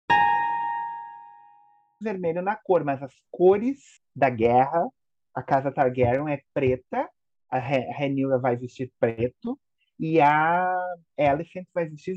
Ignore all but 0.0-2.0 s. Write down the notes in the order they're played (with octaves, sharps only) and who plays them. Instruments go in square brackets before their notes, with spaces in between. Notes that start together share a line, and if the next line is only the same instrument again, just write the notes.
[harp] G#5 A#5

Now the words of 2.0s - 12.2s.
vermelho na cor, mas as cores da guerra, a casa Targaryen é preta, a Rhaenyra vai vestir preto e a Alicent vai vestir